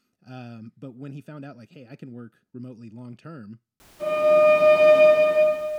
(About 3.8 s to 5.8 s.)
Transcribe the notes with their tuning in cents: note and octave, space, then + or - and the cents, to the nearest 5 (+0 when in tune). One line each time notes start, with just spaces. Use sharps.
D#5 -35